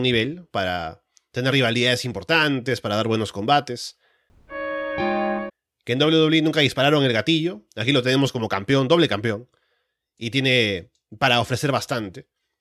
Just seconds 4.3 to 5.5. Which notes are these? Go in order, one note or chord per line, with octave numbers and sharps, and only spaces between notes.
D#4 C#5
G#3 F4 G5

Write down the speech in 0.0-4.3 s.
nivel para tener rivalidades importantes, para dar buenos combates.